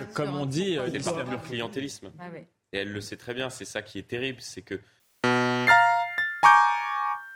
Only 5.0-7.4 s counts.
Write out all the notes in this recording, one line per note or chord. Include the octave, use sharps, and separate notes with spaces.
B2
F5 A#5 F6 A6 C7
A6
G#5 A#5 C#6 D6 G6